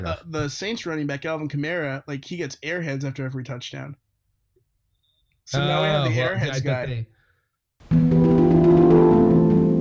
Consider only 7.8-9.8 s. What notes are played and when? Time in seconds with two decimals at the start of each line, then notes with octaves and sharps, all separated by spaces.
7.91 E3 B3
8.11 E3 G4 B4
8.24 E4 G4
8.31 B3
8.38 D4 F4
8.51 E3 E4
8.64 D4 F4
8.71 B3
8.77 E4 G4
8.90 E3 F4 A4
9.11 A3 C4
9.31 E3
9.50 G3 C4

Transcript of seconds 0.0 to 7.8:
uh, the Saints running back Alvin Kamara. Like he gets airheads after every touchdown. So now we have the Oh, well, airheads I bet guy. They,